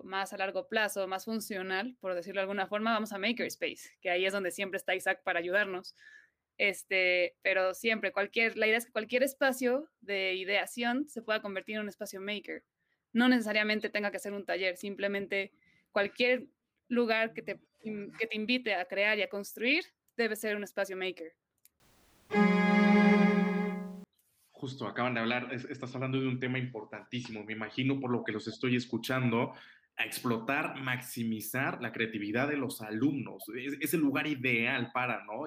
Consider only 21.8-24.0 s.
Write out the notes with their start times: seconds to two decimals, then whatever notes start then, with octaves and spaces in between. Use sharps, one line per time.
22.33 F#3 G#3 G#4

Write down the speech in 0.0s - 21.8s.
más a largo plazo, más funcional, por decirlo de alguna forma, vamos a Makerspace, que ahí es donde siempre está Isaac para ayudarnos. Este, pero siempre, cualquier, la idea es que cualquier espacio de ideación se pueda convertir en un espacio maker. No necesariamente tenga que ser un taller, simplemente cualquier lugar que te, que te invite a crear y a construir debe ser un espacio maker.